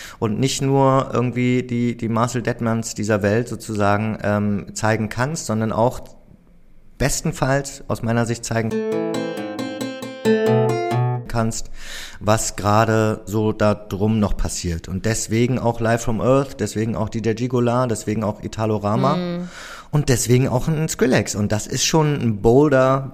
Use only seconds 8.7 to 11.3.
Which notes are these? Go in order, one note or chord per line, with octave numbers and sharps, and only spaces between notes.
A3
E3
C4
G#2
C4
C4
C4
A3
B2
F4
B2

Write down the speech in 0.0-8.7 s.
und nicht nur irgendwie die, die Marcel Detmans dieser Welt sozusagen ähm, zeigen kannst, sondern auch bestenfalls aus meiner Sicht zeigen